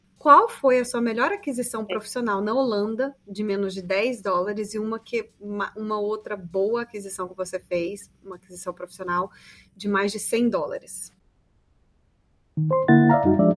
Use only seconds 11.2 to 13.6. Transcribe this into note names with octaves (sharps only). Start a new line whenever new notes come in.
D#3
C5 C6
D3 A#3 E4 F#5 A6
D5 E5 F5 A#5
F#2 G3 D#4 F#4
F3 G#3 D4 D5 E5